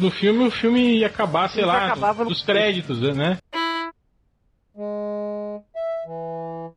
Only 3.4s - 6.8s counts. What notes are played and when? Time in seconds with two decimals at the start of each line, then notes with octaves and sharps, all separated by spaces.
3.54 E4
4.77 G#3
5.76 E5
6.05 E3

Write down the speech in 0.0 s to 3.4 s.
no filme, o filme ia acabar, sei Ele lá, acabava no- dos créditos, né?